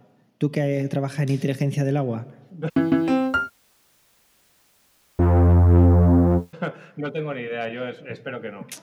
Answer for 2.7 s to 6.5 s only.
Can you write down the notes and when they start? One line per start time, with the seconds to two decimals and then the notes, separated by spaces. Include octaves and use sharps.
2.76 E3
2.92 E3
3.08 C4
3.34 F6
5.19 F2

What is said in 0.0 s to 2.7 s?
Tú que trabajas en inteligencia del agua.